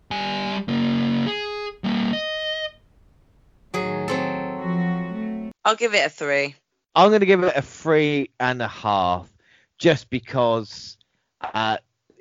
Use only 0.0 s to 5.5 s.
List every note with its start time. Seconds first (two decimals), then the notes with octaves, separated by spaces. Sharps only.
0.11 G3 G#5
0.68 C#3 A#3
1.26 G#4
1.84 G3 A#3
2.13 D#5
3.74 A2 D#3 F#3 G#4
4.08 F#3 C4 A4
4.57 F3 F#4
5.13 A3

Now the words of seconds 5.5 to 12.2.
I'll give it a three. I'm going to give it a three and a half, just because uh,